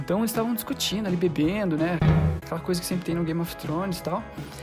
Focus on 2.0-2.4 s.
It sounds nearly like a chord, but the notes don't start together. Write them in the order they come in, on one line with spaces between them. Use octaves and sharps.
D#3 F#3 E2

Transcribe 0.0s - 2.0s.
Então eles estavam discutindo ali, bebendo, né?